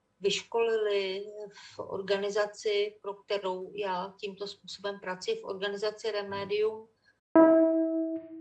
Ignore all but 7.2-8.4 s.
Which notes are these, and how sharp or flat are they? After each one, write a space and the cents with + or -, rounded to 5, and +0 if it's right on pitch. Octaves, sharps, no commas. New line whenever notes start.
E4 -25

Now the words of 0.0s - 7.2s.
vyškolili v organizaci, pro kterou já tímto způsobem pracuji, v organizaci Remedium